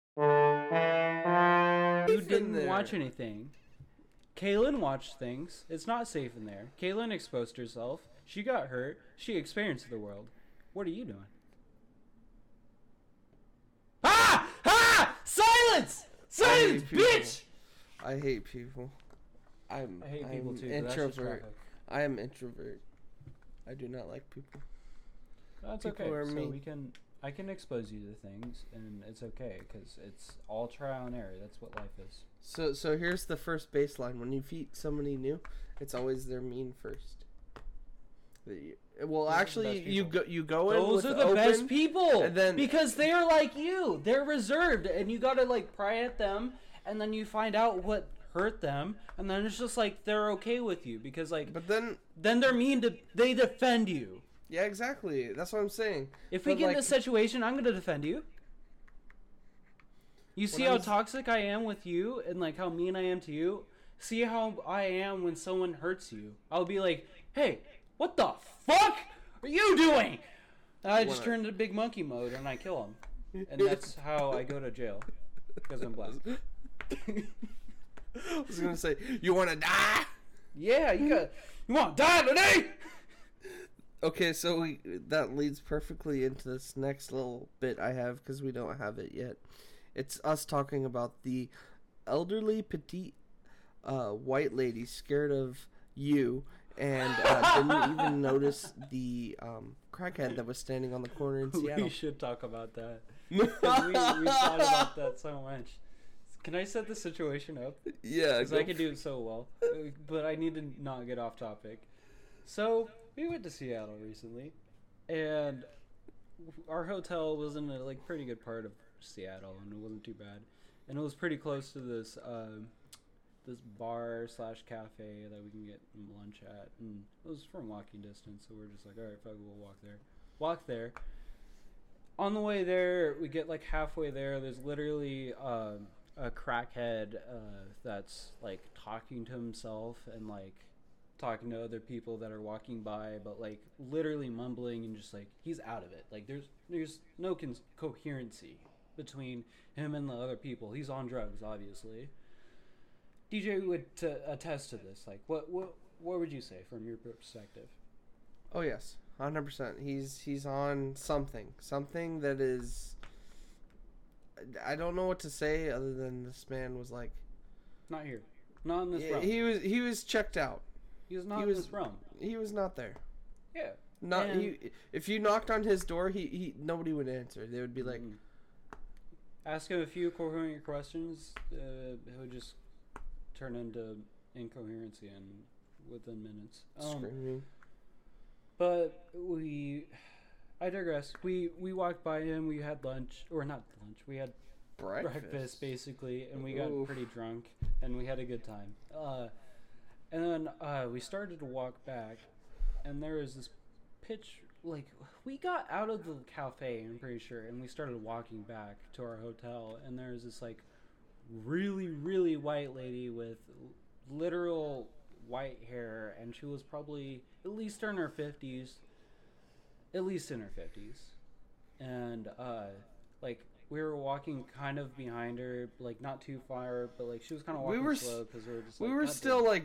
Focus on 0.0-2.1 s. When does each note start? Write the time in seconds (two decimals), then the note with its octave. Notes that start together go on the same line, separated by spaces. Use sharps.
0.18 D3
0.72 E3
1.25 F3